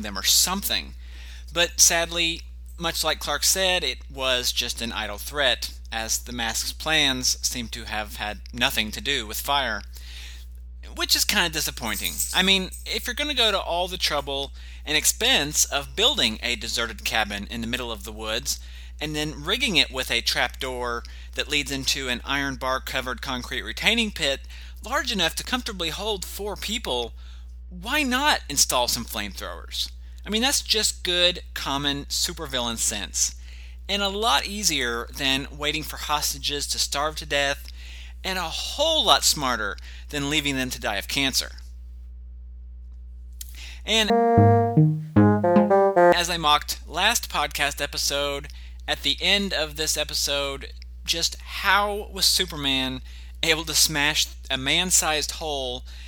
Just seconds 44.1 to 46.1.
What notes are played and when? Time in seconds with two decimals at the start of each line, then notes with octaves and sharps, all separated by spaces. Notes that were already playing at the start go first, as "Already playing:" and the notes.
Already playing: G#3 A#3
44.37 G#2
44.77 D#3
45.16 G#2 G#3
45.43 F3
45.56 G#3
45.70 G3
45.96 F3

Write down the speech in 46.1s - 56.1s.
as I mocked last podcast episode, at the end of this episode, just how was Superman able to smash a man sized hole